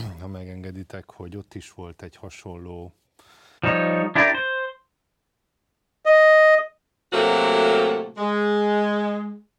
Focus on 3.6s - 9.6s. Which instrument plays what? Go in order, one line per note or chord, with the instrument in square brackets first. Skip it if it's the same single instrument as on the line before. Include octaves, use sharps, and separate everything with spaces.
[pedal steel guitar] F3 G3 D#4 C#5
D4 E4 G4 A#4 D5
C5
[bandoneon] D#5
[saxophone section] A2 C3 F#3 A3 A#3 F#4
G#3